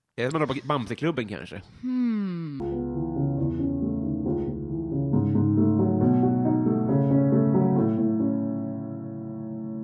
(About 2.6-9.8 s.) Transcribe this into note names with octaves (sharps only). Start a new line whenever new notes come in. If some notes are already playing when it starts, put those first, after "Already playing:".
Already playing: C#2
B3
E3
C#3
E2
C#4
A3
D#3
C#2
C#2
E3
C#3
G#2
G#2
A3
F#3
B2
F#4
D#4
A3
C#3
C#4
A3
F#3
A2
A2
C#4